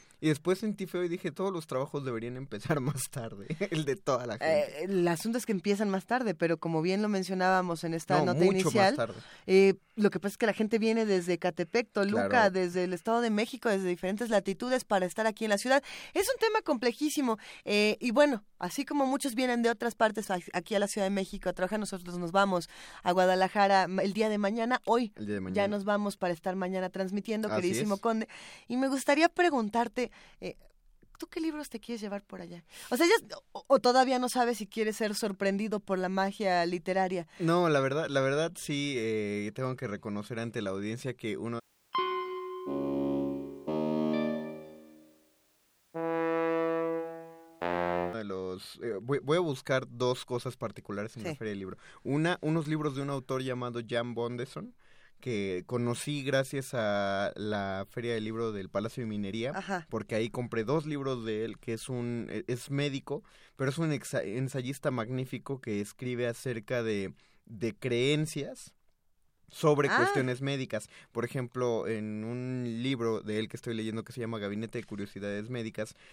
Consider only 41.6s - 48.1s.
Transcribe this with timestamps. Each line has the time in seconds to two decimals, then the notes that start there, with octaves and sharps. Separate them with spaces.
41.95 F#4 C6
42.66 C#2
43.67 D#2
44.13 D5
45.96 E3
47.61 F2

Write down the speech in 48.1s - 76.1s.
de los... Eh, voy, a buscar dos cosas particulares en la Feria del Libro. Una, unos libros de un autor llamado Jan Bondeson, que conocí gracias a la Feria del Libro del Palacio de Minería, porque ahí compré dos libros de él, que es un e, es médico, pero es un ensayista magnífico que escribe acerca de de creencias sobre ah. cuestiones médicas. Por ejemplo, en un libro de él que estoy leyendo que se llama Gabinete de Curiosidades Médicas,